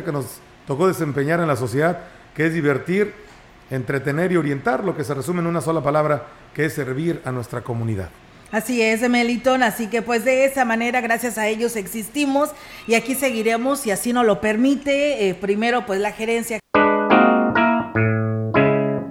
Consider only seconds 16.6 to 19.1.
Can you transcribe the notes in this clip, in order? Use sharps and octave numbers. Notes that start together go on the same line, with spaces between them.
G#3 D4 B4
G#3 A#3 C4 D#4 F4 F#4
A#3 E4 A#4
A2
C#3 G#3 E4